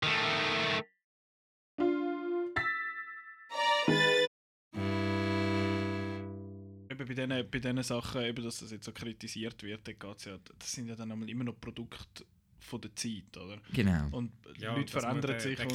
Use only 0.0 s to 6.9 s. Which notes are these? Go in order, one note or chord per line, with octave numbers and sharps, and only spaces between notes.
D#3 A3
D4 F4
E6 A6 B6
D5 A#5
D#3 G#3 B4 A6
G2 E4